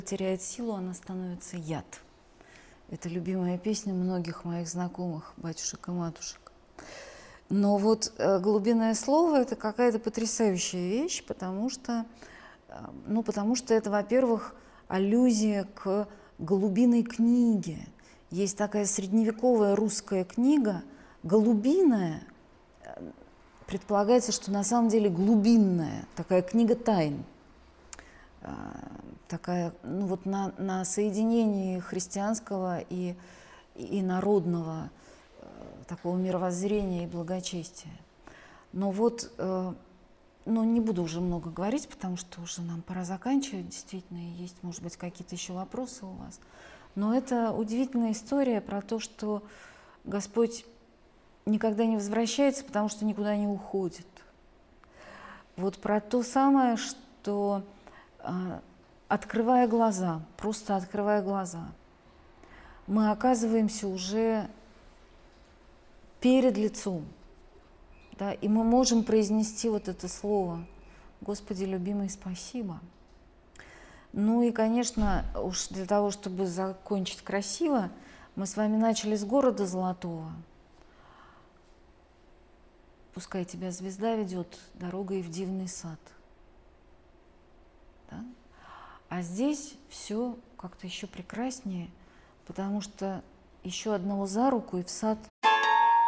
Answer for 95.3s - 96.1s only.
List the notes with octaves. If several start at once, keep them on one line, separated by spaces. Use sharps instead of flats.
F4 A4 C#5 A5
A#5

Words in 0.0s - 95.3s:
теряет силу, она становится яд. Это любимая песня многих моих знакомых, батюшек и матушек. Но вот э, глубинное слово– это какая-то потрясающая вещь, потому что, э, ну, потому что это, во-первых, аллюзия к голубиной книге. Есть такая средневековая русская книга, голубиная, э, предполагается, что на самом деле глубинная, такая книга тайн– такая, ну вот на, на соединении христианского и, и народного э, такого мировоззрения и благочестия. Но вот, э, ну не буду уже много говорить, потому что уже нам пора заканчивать, действительно, есть, может быть, какие-то еще вопросы у вас. Но это удивительная история про то, что Господь никогда не возвращается, потому что никуда не уходит. Вот про то самое, что а, открывая глаза, просто открывая глаза, мы оказываемся уже перед лицом. Да, и мы можем произнести вот это слово «Господи, любимый, спасибо». Ну и, конечно, уж для того, чтобы закончить красиво, мы с вами начали с города Золотого. Пускай тебя звезда ведет дорогой в дивный сад. Да? А здесь все как-то еще прекраснее, потому что еще одного за руку и в сад